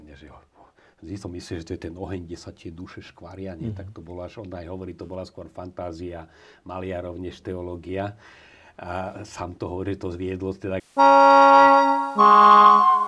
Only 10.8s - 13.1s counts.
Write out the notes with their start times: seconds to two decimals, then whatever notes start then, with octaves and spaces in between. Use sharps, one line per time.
10.99 C#4 A#5
12.18 G#3 F#5 C6 C#6